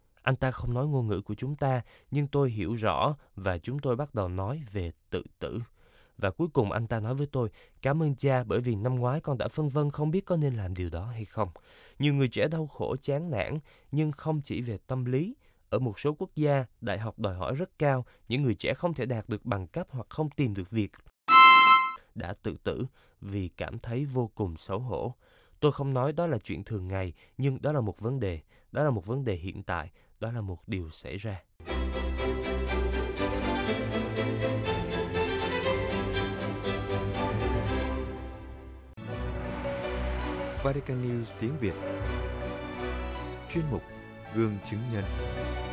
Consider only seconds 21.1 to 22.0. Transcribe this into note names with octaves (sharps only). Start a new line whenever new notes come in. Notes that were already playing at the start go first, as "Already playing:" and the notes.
C6 E6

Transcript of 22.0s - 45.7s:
đã tự tử vì cảm thấy vô cùng xấu hổ. Tôi không nói đó là chuyện thường ngày, nhưng đó là một vấn đề, đó là một vấn đề hiện tại, đó là một điều xảy ra. Vatican News tiếng Việt. Chuyên mục Gương chứng nhân.